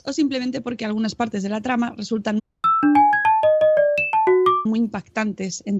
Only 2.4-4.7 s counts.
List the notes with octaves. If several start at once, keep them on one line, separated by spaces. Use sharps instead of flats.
E6
D4
G#5
G#6
A5
D#5
D#5
D5
E7
A5
F#4
D6